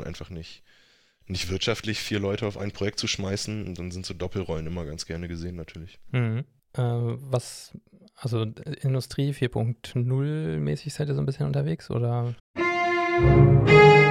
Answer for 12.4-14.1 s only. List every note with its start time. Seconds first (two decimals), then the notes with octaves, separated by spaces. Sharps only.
12.58 F4
13.21 C2 A2 C#3
13.67 D3 D#3 G#4